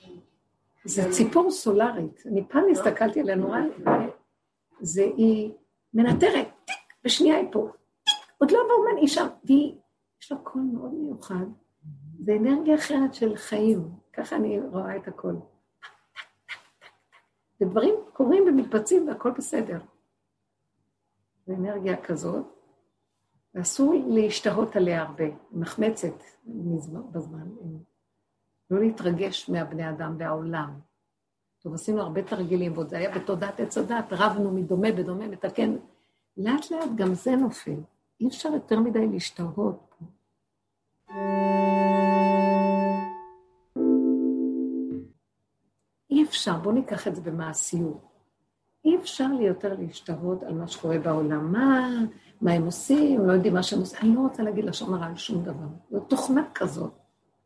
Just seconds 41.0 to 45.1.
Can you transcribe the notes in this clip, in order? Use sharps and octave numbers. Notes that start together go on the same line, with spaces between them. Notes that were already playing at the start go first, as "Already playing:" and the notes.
G3 F#4 A5
C4 E4 G4 A4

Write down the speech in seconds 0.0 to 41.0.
זה ציפור סולארית. אני פעם הסתכלתי עליה נורא, זה היא מנטרת, טיק, בשנייה היא פה, עוד לא באומן, היא שם, והיא, יש לה קול מאוד מיוחד, זה אנרגיה אחרת של חיים, ככה אני רואה את הכל. ודברים קורים ומתבצעים והכל בסדר. זו אנרגיה כזאת, ואסור להשתהות עליה הרבה, מחמצת בזמן, לא להתרגש מהבני אדם והעולם. טוב, עשינו הרבה תרגילים, ועוד זה היה בתודעת עץ הדת, רבנו מדומה בדומה, מתקן. לאט לאט גם זה נופל. אי אפשר יותר מדי להשתהות פה.